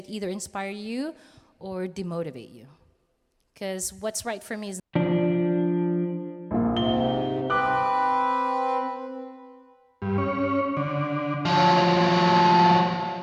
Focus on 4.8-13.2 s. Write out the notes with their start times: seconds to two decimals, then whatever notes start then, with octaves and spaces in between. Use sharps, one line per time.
4.95 F3 D4
6.51 A#1 A#2 F4
6.77 G#2 C3 G7
7.50 C4 B4 D6 F#6
10.02 G2
10.18 C#4
10.77 D3
11.45 F3 F#3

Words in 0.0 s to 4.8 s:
either inspire you or demotivate you because what's right for me is